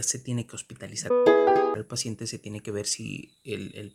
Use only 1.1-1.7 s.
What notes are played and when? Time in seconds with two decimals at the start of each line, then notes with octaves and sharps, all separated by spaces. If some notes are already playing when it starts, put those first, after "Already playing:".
Already playing: B3
1.26 E4 G#4
1.47 G4
1.56 G#4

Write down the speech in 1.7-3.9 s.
al paciente, se tiene que ver si el,